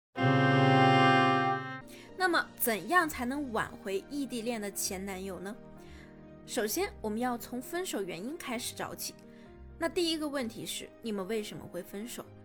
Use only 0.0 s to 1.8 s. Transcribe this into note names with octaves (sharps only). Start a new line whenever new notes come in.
A#2 C#3 C4 F4 G4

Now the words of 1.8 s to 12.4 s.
那么，怎样才能挽回异地恋的前男友呢？首先，我们要从分手原因开始找起。那第一个问题是，你们为什么会分手？